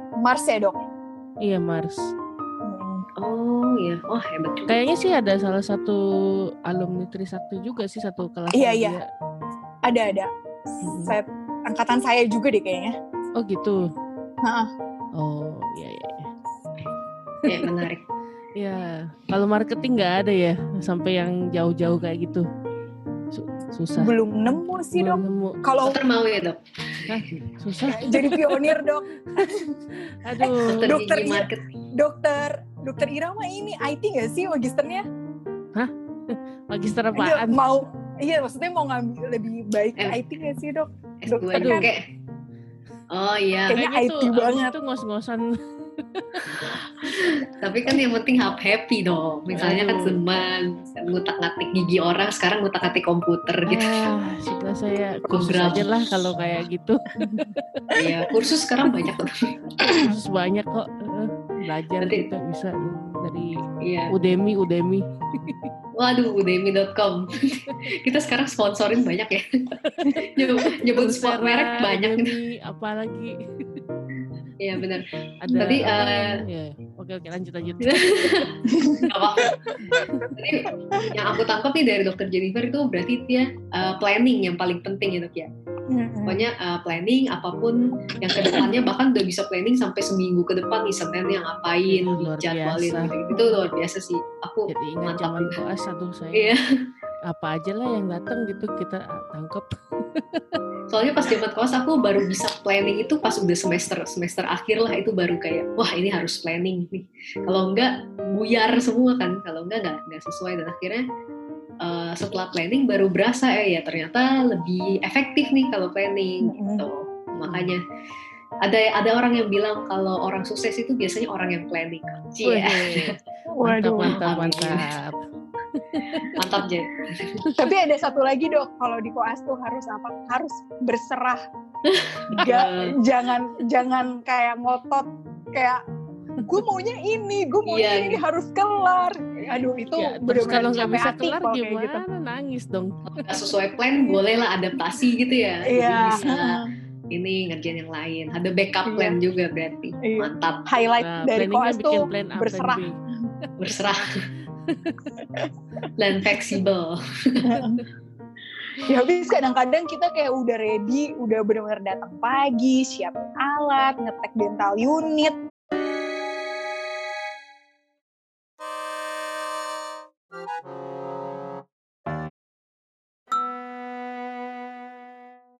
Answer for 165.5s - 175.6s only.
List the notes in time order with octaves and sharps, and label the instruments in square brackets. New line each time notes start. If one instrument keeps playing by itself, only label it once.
[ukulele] D4 [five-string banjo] F#4 G4 [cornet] D#5 [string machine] G#5 B6 C#7
[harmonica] D#4 C5 D5
[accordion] F3 G4 F6
B4 G#5 A#5
C#3 F3 F#3
[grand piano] D#2 [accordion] D5
[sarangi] B3 [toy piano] E6